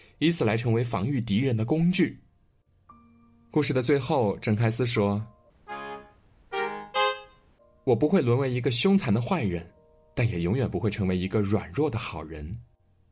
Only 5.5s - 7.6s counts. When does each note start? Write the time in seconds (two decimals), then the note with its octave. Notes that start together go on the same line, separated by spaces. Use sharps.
5.67 C#3 G#3 F4 G#4
6.52 D#3 G#3 G4 A#4
6.95 G#4 C5